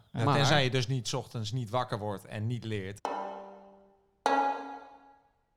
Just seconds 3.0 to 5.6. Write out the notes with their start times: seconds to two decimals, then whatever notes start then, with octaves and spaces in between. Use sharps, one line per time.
3.05 G3
4.26 C#4